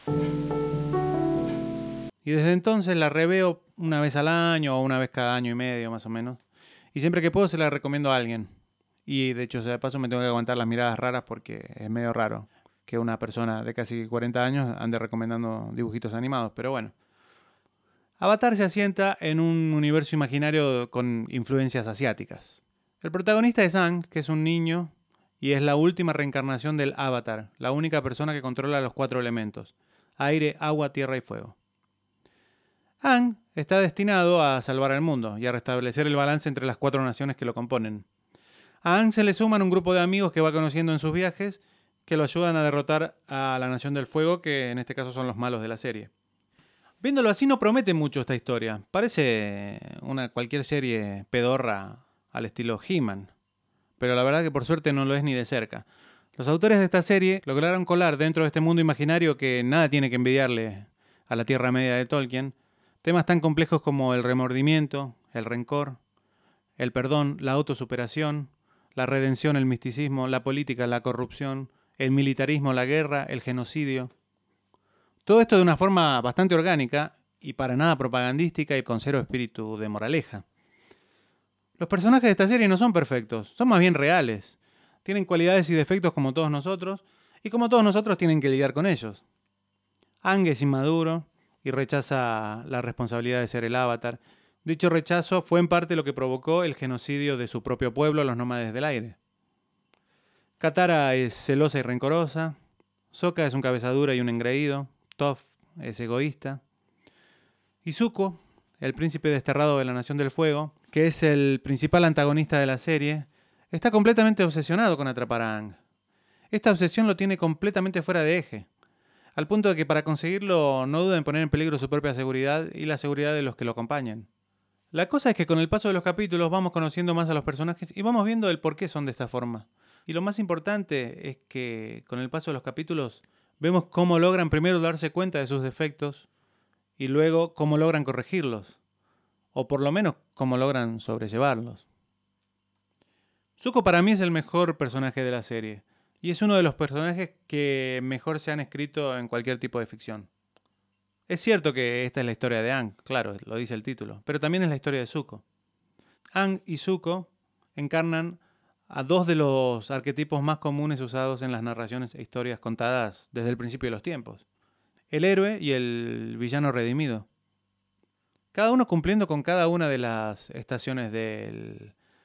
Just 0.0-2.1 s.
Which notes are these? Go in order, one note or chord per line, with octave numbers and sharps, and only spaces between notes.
E1 D2 D3 A4
A4
E1 D2 D3
F#4
E4
C3 E3 A3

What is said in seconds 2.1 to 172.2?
Y desde entonces la reveo una vez al año o una vez cada año y medio más o menos. Y siempre que puedo se la recomiendo a alguien. Y de hecho, de paso me tengo que aguantar las miradas raras porque es medio raro que una persona de casi 40 años ande recomendando dibujitos animados. Pero bueno. Avatar se asienta en un universo imaginario con influencias asiáticas. El protagonista es Ang, que es un niño y es la última reencarnación del Avatar, la única persona que controla los cuatro elementos, aire, agua, tierra y fuego. Ang está destinado a salvar al mundo y a restablecer el balance entre las cuatro naciones que lo componen. A Ang se le suman un grupo de amigos que va conociendo en sus viajes que lo ayudan a derrotar a la Nación del Fuego, que en este caso son los malos de la serie. Viéndolo así no promete mucho esta historia. Parece una cualquier serie pedorra al estilo He-Man. Pero la verdad que por suerte no lo es ni de cerca. Los autores de esta serie lograron colar dentro de este mundo imaginario que nada tiene que envidiarle a la Tierra Media de Tolkien, Temas tan complejos como el remordimiento, el rencor, el perdón, la autosuperación, la redención, el misticismo, la política, la corrupción, el militarismo, la guerra, el genocidio. Todo esto de una forma bastante orgánica y para nada propagandística y con cero espíritu de moraleja. Los personajes de esta serie no son perfectos, son más bien reales. Tienen cualidades y defectos como todos nosotros, y como todos nosotros tienen que lidiar con ellos. Ang es inmaduro, y rechaza la responsabilidad de ser el avatar. Dicho rechazo fue en parte lo que provocó el genocidio de su propio pueblo, los nómades del aire. Katara es celosa y rencorosa, Sokka es un cabezadura y un engreído, Toph es egoísta, y Zuko, el príncipe desterrado de la Nación del Fuego, que es el principal antagonista de la serie, está completamente obsesionado con atrapar a Aang. Esta obsesión lo tiene completamente fuera de eje al punto de que para conseguirlo no duden en poner en peligro su propia seguridad y la seguridad de los que lo acompañan. La cosa es que con el paso de los capítulos vamos conociendo más a los personajes y vamos viendo el por qué son de esta forma. Y lo más importante es que con el paso de los capítulos vemos cómo logran primero darse cuenta de sus defectos y luego cómo logran corregirlos. O por lo menos cómo logran sobrellevarlos. Zuko para mí es el mejor personaje de la serie. Y es uno de los personajes que mejor se han escrito en cualquier tipo de ficción. Es cierto que esta es la historia de Ang, claro, lo dice el título, pero también es la historia de Zuko. Ang y Zuko encarnan a dos de los arquetipos más comunes usados en las narraciones e historias contadas desde el principio de los tiempos. El héroe y el villano redimido. cada uno cumpliendo con cada una de las estaciones del,